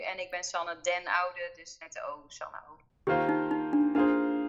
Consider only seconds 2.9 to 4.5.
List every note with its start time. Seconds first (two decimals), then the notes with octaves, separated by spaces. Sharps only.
3.07 D#3 A#3 F4 G4 C5
3.29 D#4
3.51 D#4
3.73 D4
3.95 A#3 D4 F4 G#4 C5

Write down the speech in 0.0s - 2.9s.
En ik ben Sanne Den Oude, dus met de O, Sanne O.